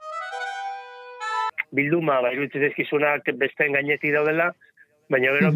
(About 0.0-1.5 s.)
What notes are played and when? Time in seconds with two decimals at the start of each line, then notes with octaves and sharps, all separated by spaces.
0.01 D#5
0.12 E5
0.21 F#5
0.31 B4 G5
0.40 F#5
0.46 G5
1.20 A4 A5
1.32 B5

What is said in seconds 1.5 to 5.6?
bilduma, ba, iruditzen ezkizunak besteen gaineti daudela, baina gero Mhm.